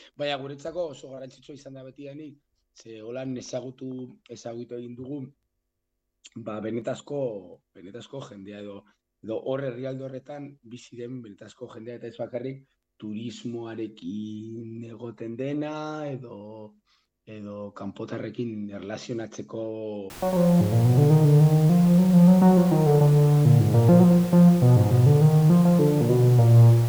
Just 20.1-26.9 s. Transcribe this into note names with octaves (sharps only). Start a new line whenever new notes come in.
F#3
F#3
F3
G#2
A#2
B2
D3
D#3
D3
D#3
F3
F#3
F3
F#3
F#3
F3
D#3
D3
D3
A#2
G#2
A#2
F3
F#3
F3
F3
B2
G#2
B2
D3
D#3
F3
F3
D3
A#2
B2
A#2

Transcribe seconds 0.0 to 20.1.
Baina guretzako oso garrantzitsua izan da beti denik, ze holan ezagutu ezagutu egin dugu, ba benetazko, benetazko jendea edo edo hor herrialde horretan bizi den benetazko jendea eta ez bakarrik turismoarekin egoten dena edo edo kanpotarrekin erlazionatzeko